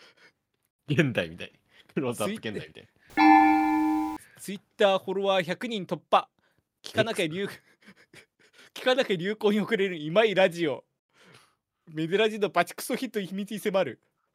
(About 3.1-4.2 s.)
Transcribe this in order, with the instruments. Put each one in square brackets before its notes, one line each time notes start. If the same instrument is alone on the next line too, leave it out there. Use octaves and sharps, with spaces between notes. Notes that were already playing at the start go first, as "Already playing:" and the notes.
[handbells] D#4 G5 A5 B5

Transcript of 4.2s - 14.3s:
ツイッターフォロワー100人突破。聞かなきゃ流聞かなきゃ流行に遅れる今井ラジオ。メデラジのバチクソヒットに秘密に迫る。